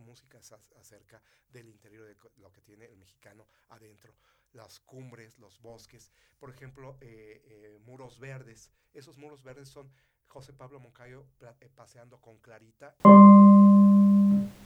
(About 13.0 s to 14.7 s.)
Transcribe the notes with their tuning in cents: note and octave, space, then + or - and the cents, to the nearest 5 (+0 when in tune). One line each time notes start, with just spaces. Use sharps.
G3 +30 D5 +20 C6 +0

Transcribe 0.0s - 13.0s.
música es acerca del interior de lo que tiene el mexicano adentro. Las cumbres, los bosques, por ejemplo, eh, muros verdes. Esos muros verdes son José Pablo Moncayo paseando con Clarita